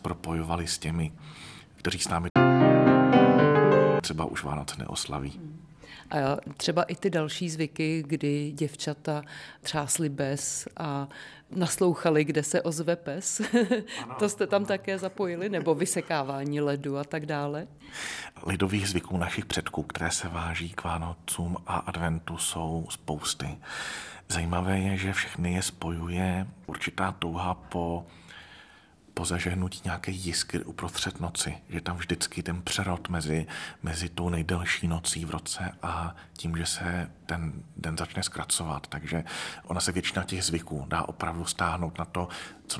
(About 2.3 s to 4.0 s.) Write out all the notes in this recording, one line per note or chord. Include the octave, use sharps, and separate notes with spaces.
C3 F4
D#3 G3 D#4
C3 C4
D#3 G3 B3
D3
G#4
G3
C5